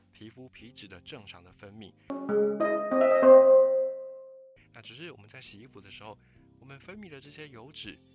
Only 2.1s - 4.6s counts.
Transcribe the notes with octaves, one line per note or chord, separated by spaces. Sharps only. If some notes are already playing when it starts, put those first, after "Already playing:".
Already playing: C#4
G#3
E4 D#5
C4 D#5
E5
D#5
C4 C5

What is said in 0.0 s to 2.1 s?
皮肤皮脂的正常的分泌，